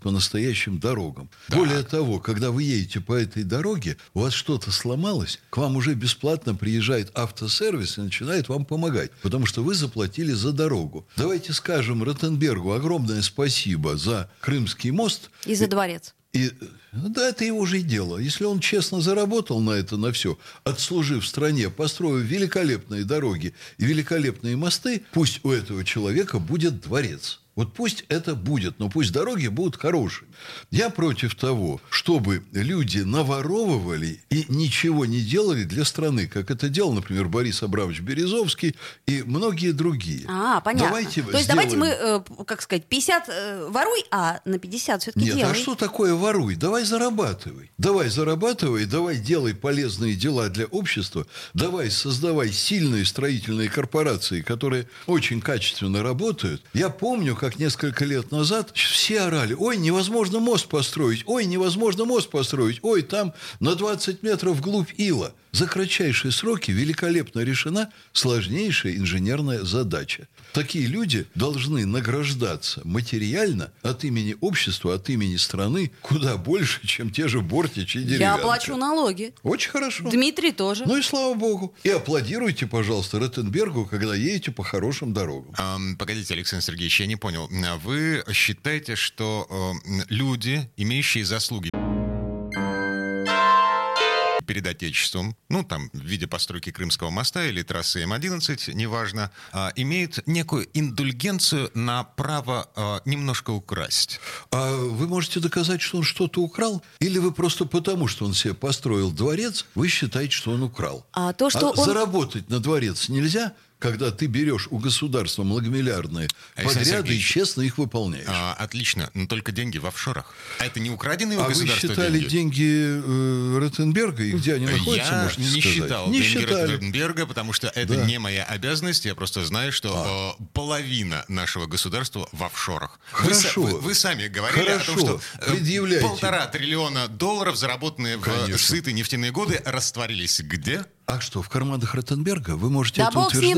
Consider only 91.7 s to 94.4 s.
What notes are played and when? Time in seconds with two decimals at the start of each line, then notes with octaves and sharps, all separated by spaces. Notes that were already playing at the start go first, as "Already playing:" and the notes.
91.74 A#1 G#2
92.52 G2 G6 C7
93.26 A#4 C5 E5 A5 C6
93.96 A4 B4 C5 D#5 F5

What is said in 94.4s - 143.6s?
перед Отечеством, ну, там, в виде постройки Крымского моста или трассы М-11, неважно, а, имеют некую индульгенцию на право э, немножко украсть? А вы можете доказать, что он что-то украл? Или вы просто потому, что он себе построил дворец, вы считаете, что он украл? А то, что он- заработать на дворец нельзя, когда ты берешь у государства многомиллиардные Александр подряды и честно их выполняешь. А, отлично, но только деньги в офшорах. А это не украденные у А вы считали деньги? деньги, э, Ротенберга и где они находятся, Я можете не сказать? считал Не деньги считали. Ротенберга, потому что это Да. не моя обязанность. Я просто знаю, что э, половина нашего государства в офшорах. Вы Хорошо. Вы, вы сами говорили о Хорошо. том, что э, полтора триллиона долларов, заработанные в Конечно. сытые нефтяные годы, растворились где? А что, в карманах Ротенберга вы можете Да это бог с ним,